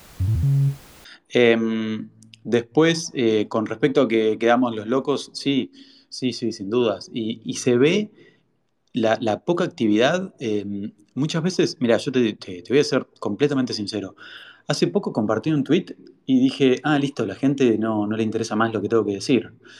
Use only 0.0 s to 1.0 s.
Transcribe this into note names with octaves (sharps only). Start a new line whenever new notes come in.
F#2
A2
E2
C#3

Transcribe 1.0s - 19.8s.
Em, después, con respecto a que quedamos los locos, sí, sí, sí, sin dudas. Y, y se ve la, poca actividad, em, muchas veces, mira, yo te, voy a ser completamente sincero. Hace poco compartí un tweet y dije, ah, listo, la gente no, no le interesa más lo que tengo que decir.